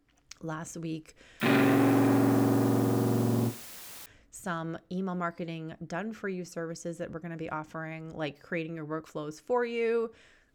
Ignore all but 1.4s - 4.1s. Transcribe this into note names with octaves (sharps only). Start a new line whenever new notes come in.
A#2 C#3